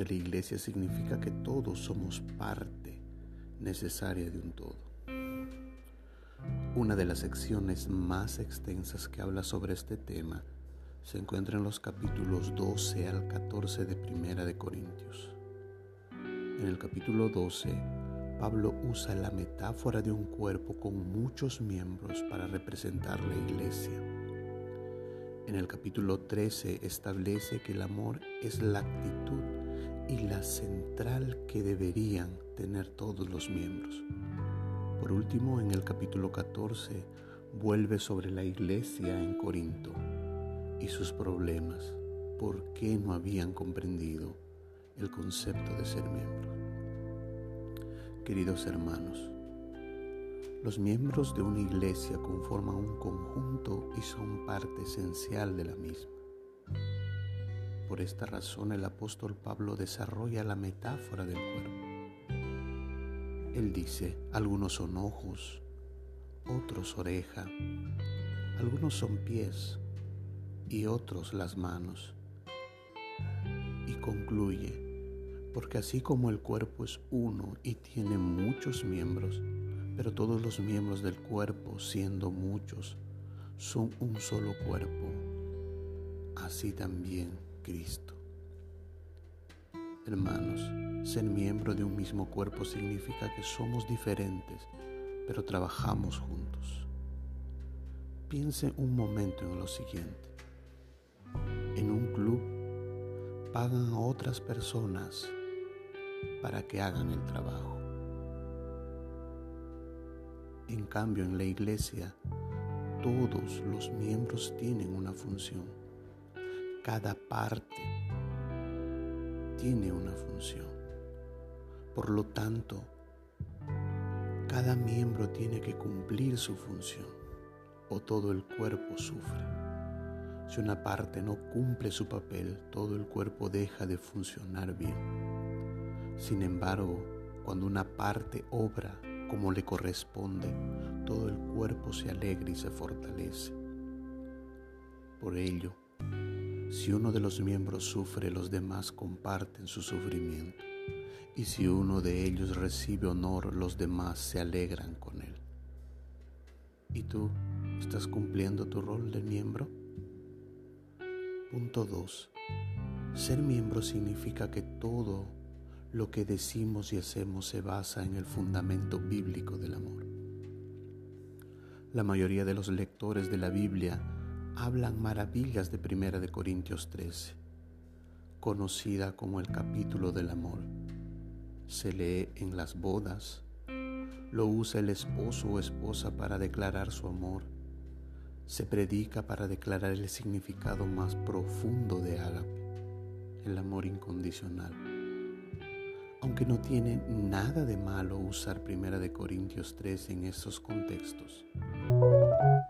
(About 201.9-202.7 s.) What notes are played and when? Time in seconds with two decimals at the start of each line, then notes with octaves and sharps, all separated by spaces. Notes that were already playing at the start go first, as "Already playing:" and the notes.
Already playing: B2
202.02 B4
202.11 C#5
202.22 D5
202.31 E5
202.40 C#3 F#5